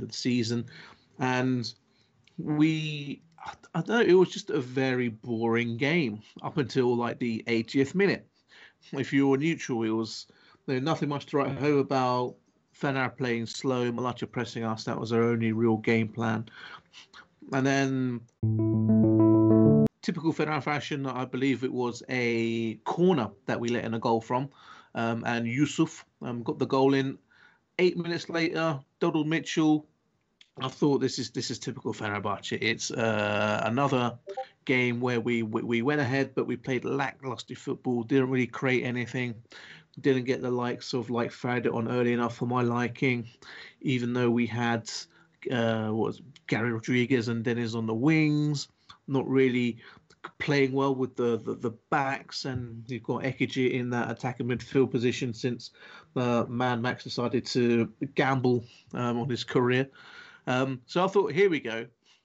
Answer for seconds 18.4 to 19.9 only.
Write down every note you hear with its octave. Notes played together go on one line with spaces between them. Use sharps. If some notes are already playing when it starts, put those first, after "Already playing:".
A2
E4
A2
A3
A2
E4
A2
A3
D3